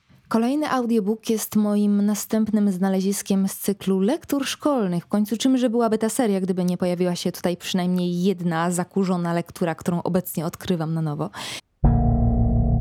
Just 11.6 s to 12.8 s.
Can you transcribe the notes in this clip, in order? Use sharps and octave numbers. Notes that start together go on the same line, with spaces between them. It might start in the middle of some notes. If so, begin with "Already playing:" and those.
D1 A#1 D3 A#3